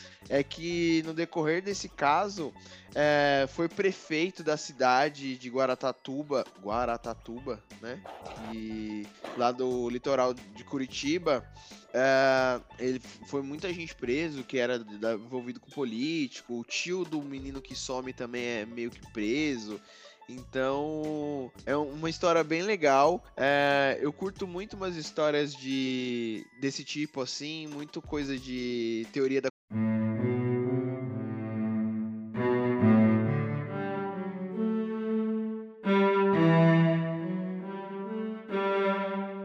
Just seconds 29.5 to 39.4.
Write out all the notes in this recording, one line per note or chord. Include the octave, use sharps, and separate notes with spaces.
A2
B2
C3
A2
B2
A2
D3
G3
F#3
A3
G3
E3
F#3
G3
A3
G3